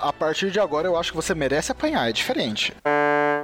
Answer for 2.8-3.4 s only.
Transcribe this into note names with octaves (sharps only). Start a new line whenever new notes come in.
D3